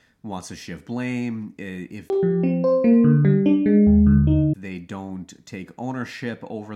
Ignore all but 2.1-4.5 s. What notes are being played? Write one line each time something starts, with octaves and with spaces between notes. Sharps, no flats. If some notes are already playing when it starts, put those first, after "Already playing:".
Already playing: G4
F3
C4
C5
A#3
D3
G3
D4
G#3
D#2
D3
D#4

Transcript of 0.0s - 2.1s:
wants to shift blame, if